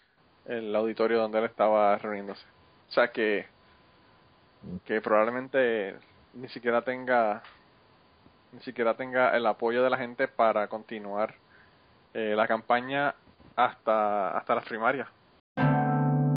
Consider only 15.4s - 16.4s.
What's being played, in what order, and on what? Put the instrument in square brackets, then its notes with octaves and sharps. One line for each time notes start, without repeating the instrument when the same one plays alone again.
[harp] D3 A3 B3 C4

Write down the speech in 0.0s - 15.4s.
el auditorio donde él estaba reuniéndose. O sea que, que probablemente ni siquiera tenga ni siquiera tenga el apoyo de la gente para continuar eh, la campaña hasta hasta las primarias